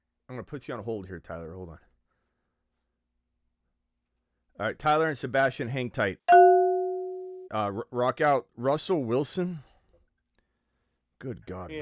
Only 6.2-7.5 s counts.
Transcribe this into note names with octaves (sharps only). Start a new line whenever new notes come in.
F#4 F5